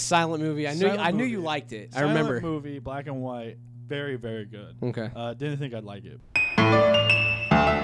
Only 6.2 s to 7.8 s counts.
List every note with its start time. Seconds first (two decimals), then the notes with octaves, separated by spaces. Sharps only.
6.36 D#7
6.58 A2
6.72 D5
6.94 F7
7.10 E7
7.51 D2
7.67 E5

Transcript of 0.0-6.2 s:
a silent movie. I knew Silent I knew you liked it. I remember. movie, black and white, very very good. Okay. Uh, didn't think I'd like it.